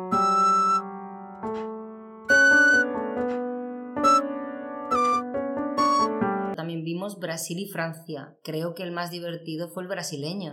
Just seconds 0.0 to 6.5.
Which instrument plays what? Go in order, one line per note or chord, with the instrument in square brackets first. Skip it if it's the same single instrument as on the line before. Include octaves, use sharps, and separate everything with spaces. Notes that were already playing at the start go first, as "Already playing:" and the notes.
Already playing: [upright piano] F#3
[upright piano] G3 [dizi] E6
[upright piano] A3
[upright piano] C#4 [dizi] F#6
[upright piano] D4
B3
A3
B3
D4
[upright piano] C#4 [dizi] E6
[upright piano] B3 [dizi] D6 E6
[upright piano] B3
C#4
D4
[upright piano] D4 [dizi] C#6
[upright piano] A3
G3